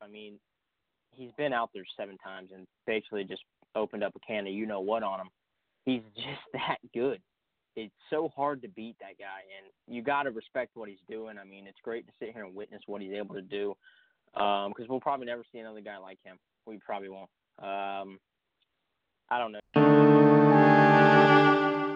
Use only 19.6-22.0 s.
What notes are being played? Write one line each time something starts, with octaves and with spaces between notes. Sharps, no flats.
D3 D#3 A3
D4 G4 G#5